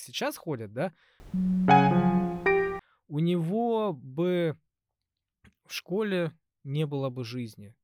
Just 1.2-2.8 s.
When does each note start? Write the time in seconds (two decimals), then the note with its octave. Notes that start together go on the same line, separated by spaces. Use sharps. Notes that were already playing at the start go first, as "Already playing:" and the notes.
1.33 F#3
1.68 C#3 F#5 G#5
1.91 F3
2.46 G4 A#6 D7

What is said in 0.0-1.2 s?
сейчас ходят, да,